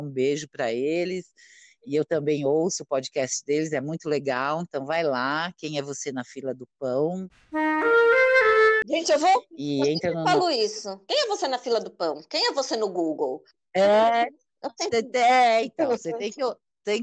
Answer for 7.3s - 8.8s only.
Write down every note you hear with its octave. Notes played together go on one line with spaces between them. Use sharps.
D#4
A#4
C5
A4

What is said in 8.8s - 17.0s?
Gente, eu vou. E eu entra no. falo isso. Quem é você na fila do pão? Quem é você no Google? É, é então, você tem que, tem